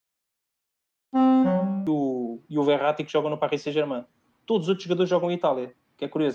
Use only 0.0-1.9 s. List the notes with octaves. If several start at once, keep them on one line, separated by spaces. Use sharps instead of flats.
C4
F#3
G3